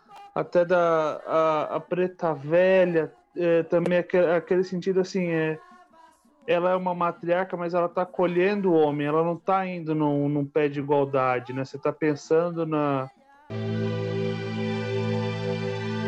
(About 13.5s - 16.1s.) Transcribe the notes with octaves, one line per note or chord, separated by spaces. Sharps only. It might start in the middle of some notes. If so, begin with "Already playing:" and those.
Already playing: A2 E3 G4
B4
G5
A5